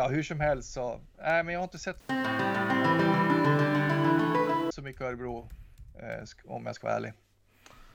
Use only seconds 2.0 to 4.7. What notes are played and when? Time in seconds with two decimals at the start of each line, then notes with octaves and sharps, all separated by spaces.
2.09 C4
2.24 A2
2.39 G3
2.54 A2
2.70 C4
2.84 E3
2.99 G3
3.14 E3
3.30 D4
3.44 D3
3.59 G3
3.75 D3
3.89 E4
4.04 E3
4.19 A3
4.35 B4
4.49 E4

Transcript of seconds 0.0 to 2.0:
ja, hur som helst så. Nej, men jag har inte sett